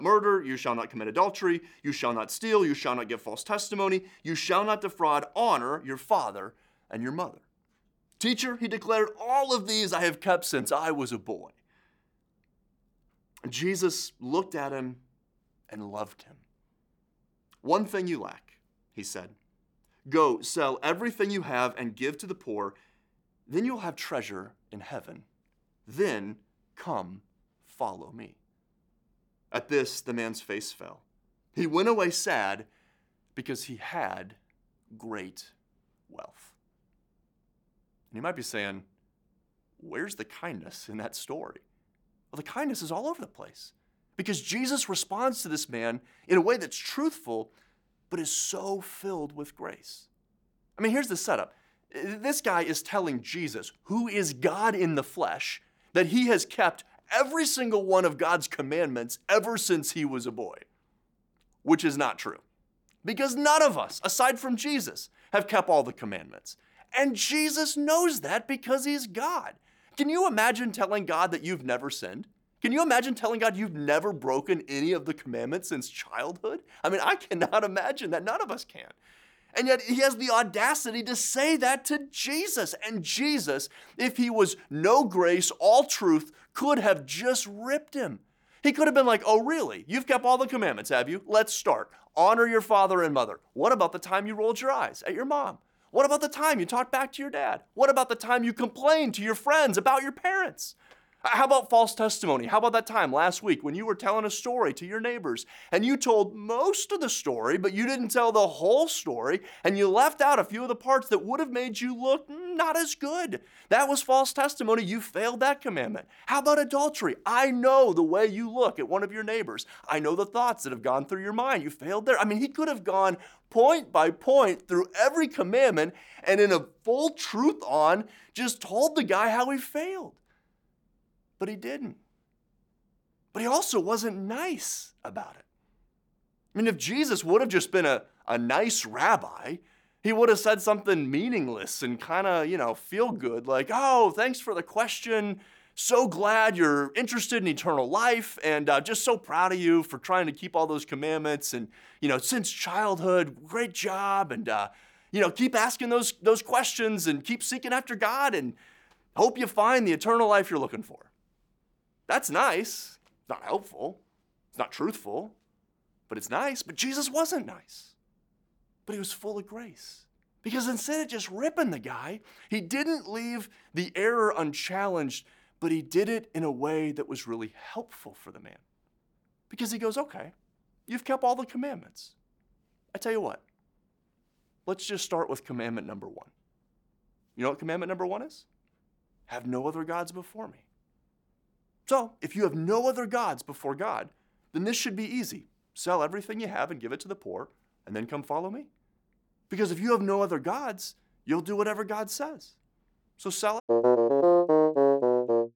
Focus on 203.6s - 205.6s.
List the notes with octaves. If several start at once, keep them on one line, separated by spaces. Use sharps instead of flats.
A#2
B2
A#2
C#3
F3
D#3
C#3
B2
A#2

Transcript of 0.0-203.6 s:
murder, you shall not commit adultery, you shall not steal, you shall not give false testimony, you shall not defraud, honor your father and your mother. Teacher, he declared, all of these I have kept since I was a boy. Jesus looked at him and loved him. One thing you lack, he said. Go, sell everything you have and give to the poor, then you'll have treasure in heaven. Then come, follow me. At this, the man's face fell. He went away sad because he had great wealth. You might be saying, where's the kindness in that story? Well, the kindness is all over the place because Jesus responds to this man in a way that's truthful, but is so filled with grace. I mean, here's the setup this guy is telling Jesus, who is God in the flesh, that he has kept every single one of God's commandments ever since he was a boy, which is not true. Because none of us, aside from Jesus, have kept all the commandments. And Jesus knows that because he's God. Can you imagine telling God that you've never sinned? Can you imagine telling God you've never broken any of the commandments since childhood? I mean, I cannot imagine that. None of us can. And yet he has the audacity to say that to Jesus. And Jesus, if he was no grace, all truth, could have just ripped him. He could have been like, Oh, really? You've kept all the commandments, have you? Let's start. Honor your father and mother. What about the time you rolled your eyes at your mom? What about the time you talked back to your dad? What about the time you complained to your friends about your parents? How about false testimony? How about that time last week when you were telling a story to your neighbors and you told most of the story, but you didn't tell the whole story and you left out a few of the parts that would have made you look not as good? That was false testimony. You failed that commandment. How about adultery? I know the way you look at one of your neighbors. I know the thoughts that have gone through your mind. You failed there. I mean, he could have gone point by point through every commandment and in a full truth on just told the guy how he failed but he didn't. But he also wasn't nice about it. I mean, if Jesus would have just been a, a nice rabbi, he would have said something meaningless and kind of, you know, feel good, like, oh, thanks for the question. So glad you're interested in eternal life and uh, just so proud of you for trying to keep all those commandments. And, you know, since childhood, great job. And, uh, you know, keep asking those, those questions and keep seeking after God and hope you find the eternal life you're looking for. That's nice. It's not helpful. It's not truthful, but it's nice. But Jesus wasn't nice. But he was full of grace. Because instead of just ripping the guy, he didn't leave the error unchallenged, but he did it in a way that was really helpful for the man. Because he goes, okay, you've kept all the commandments. I tell you what, let's just start with commandment number one. You know what commandment number one is? Have no other gods before me. So, if you have no other gods before God, then this should be easy. Sell everything you have and give it to the poor, and then come follow me. Because if you have no other gods, you'll do whatever God says. So sell